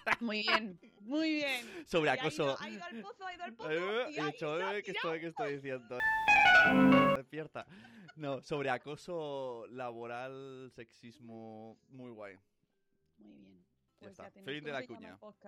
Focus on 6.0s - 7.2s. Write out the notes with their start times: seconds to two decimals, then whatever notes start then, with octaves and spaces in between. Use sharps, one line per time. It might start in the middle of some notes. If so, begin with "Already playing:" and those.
Already playing: A5
6.28 G#5
6.36 G5
6.45 F#5
6.55 E5
6.64 D3 G3 C4
6.92 C#5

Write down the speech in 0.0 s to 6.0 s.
Muy bien, muy bien. Sobre ha acoso. ido- Ha ido, al pozo, ha ido al pozo. He dicho, eh, ¿qué estoy, qué estoy diciendo?